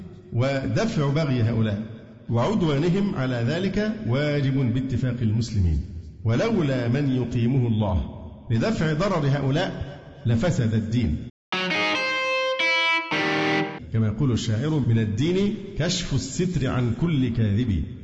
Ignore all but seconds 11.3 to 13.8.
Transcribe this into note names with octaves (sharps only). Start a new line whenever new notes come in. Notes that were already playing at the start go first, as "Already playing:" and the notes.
F#3
D#4 G#4
C5
E4
D#3 G3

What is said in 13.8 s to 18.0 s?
كما يقول الشاعر من الدين كشف الستر عن كل كاذب